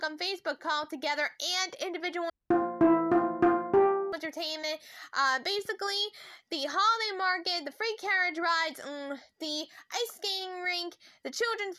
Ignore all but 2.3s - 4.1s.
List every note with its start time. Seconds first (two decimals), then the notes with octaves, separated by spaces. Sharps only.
2.50 F4
2.81 E4
3.12 F4
3.42 F4
3.74 G4